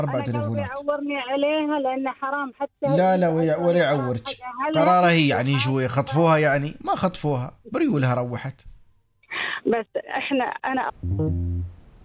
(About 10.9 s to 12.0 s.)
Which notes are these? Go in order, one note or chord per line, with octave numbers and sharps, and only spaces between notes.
F2
G2
D#3
F2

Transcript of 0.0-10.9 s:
أربع تليفونات. يعورني عليها لأن حرام حتى لا لا ولا يعورك. قرارة هي يعني شوي خطفوها يعني؟ ما خطفوها بريولها روحت. بس إحنا أنا